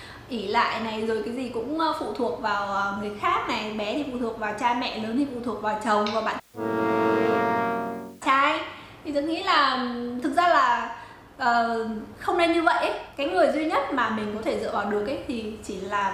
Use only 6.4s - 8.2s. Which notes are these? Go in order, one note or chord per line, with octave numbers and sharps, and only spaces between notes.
C2 F#2 A2 A#3